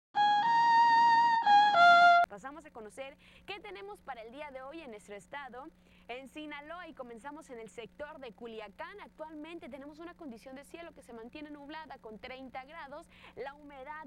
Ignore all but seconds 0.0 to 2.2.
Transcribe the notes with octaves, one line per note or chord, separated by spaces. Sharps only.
G#5
A#5
G#5
F5